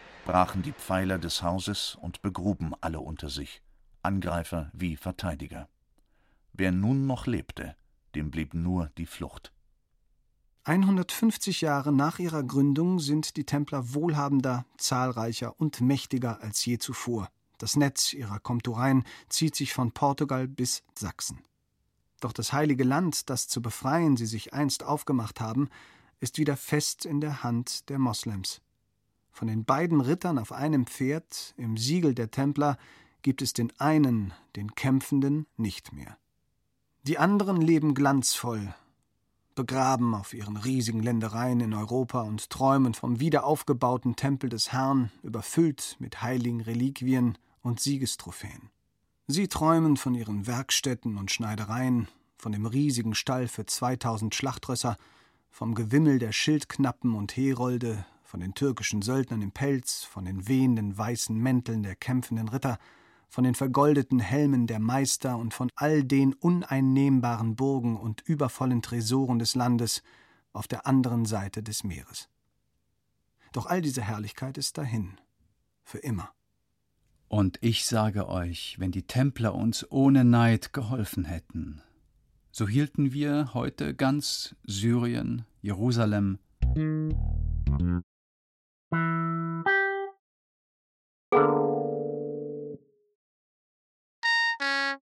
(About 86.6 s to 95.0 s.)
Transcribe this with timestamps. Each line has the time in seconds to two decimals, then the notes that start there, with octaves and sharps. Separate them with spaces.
86.62 B1
86.76 D#3
87.10 D#1
87.67 C#2
87.80 F2
88.92 E3
89.66 G4
91.32 D3 A#3 B3 G#4
94.24 A#5
94.60 C#4